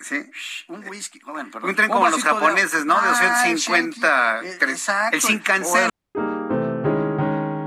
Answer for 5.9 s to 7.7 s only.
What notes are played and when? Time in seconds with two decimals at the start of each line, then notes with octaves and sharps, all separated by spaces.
6.15 G3 A#3 D#4 G#4
6.50 C3 E3 A3 C4
6.84 D#3 G#3 C#4 E4 G#4
7.18 D#3 G#3 C#4